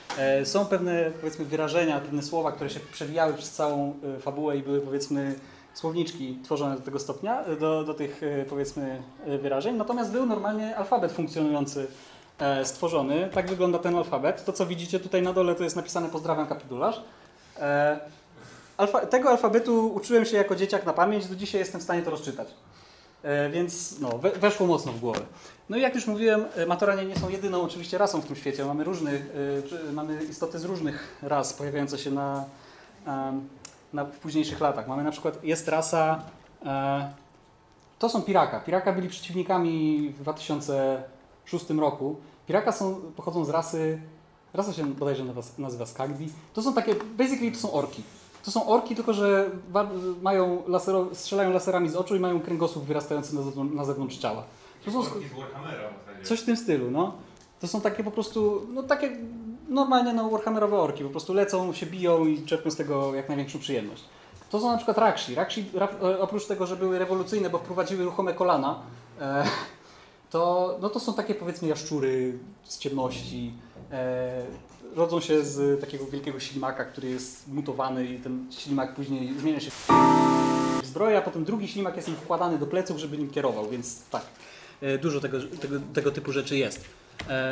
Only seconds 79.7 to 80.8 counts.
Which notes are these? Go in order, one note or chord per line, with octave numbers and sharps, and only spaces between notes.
C3 E3 A3 D4 A#5 D6